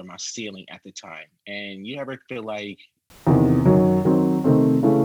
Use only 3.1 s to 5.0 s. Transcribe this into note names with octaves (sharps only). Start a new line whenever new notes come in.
E2 C3 D#3
F#2 D#3 F#3
D#3 F#3 C4
C3 D#3 A3 C4
C#3 E3 A3